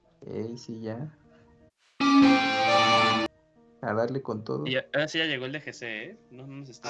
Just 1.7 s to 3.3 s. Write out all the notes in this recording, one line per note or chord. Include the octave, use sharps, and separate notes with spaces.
C#4 D6
A2 C5 G5
D5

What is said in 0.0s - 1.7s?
Eh, sí, ya.